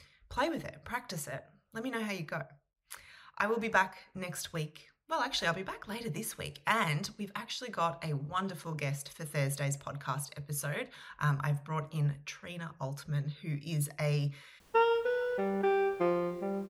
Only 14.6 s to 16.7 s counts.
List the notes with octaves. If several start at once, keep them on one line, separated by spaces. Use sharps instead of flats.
A#4
B4
G3
G4
F3
G3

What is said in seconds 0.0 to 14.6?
Play with it, practice it. Let me know how you go. I will be back next week. Well, actually, I'll be back later this week, and we've actually got a wonderful guest for Thursday's podcast episode. Um, I've brought in Trina Altman, who is a